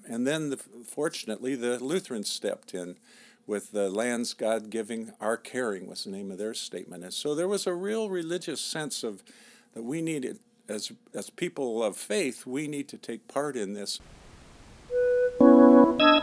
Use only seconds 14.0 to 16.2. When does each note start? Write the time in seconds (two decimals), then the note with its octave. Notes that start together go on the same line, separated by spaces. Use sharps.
14.91 B4
15.41 B3 C#4 E4
16.00 D4 D#5 E6 G#6